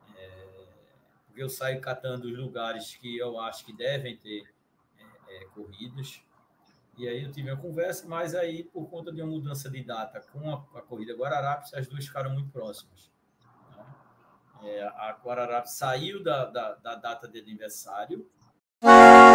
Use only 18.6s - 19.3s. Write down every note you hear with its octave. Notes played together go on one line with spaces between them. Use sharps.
A#3 C#4 F#4 F#5
F5
F5